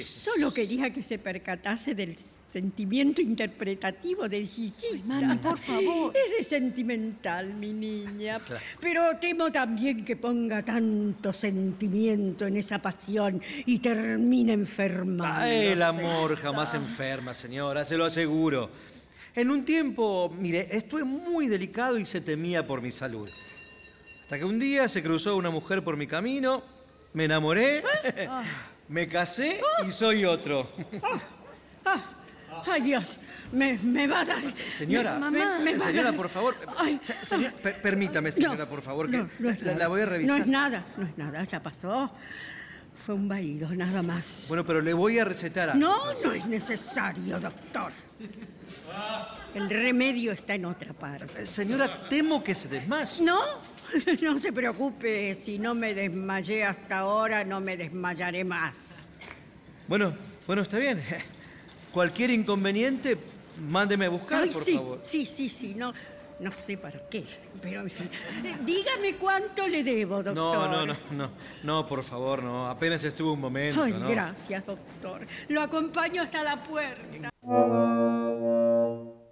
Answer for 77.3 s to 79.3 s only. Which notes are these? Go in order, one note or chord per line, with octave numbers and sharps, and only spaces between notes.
A#2 B3
A#2 A#3
A#2
A#2
A#2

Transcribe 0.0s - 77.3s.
Solo quería que se percatase del sentimiento interpretativo de Gigi. mami, por favor. Es de sentimental, mi niña. Pero temo también que ponga tanto sentimiento en esa pasión y termine enfermando. Ah, el amor jamás enferma, señora, se lo aseguro. En un tiempo, mire, estuve muy delicado y se temía por mi salud. Hasta que un día se cruzó una mujer por mi camino, me enamoré, me casé y soy otro. Ay, Dios, me, me va a dar. Señora, me- me- me va a señora, dar- por favor. Ay, per- permítame, señora, por favor, que no, no es la, nada. la voy a revisar. No es nada, no es nada, ya pasó. Fue un vaído, nada más. Bueno, pero le voy a recetar algo. No, no es necesario, doctor. El remedio está en otra parte. Eh, Señora, temo que se desmaye. No, no se preocupe. Si no me desmayé hasta ahora, no me desmayaré más. Bueno, bueno, está bien. Cualquier inconveniente, mándeme a buscar, Ay, por sí, favor. sí, sí, sí. No, no sé para qué, pero en fin. Eh, Dígame cuánto le debo, doctor. No, no, no, no, no, por favor, no. Apenas estuve un momento, Ay, ¿no? gracias, doctor. Lo acompaño hasta la puerta.